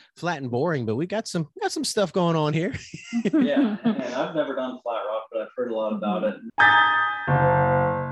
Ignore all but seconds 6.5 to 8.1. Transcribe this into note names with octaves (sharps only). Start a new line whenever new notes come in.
G#5 A#5 D#6 G6 A6 B6
F#1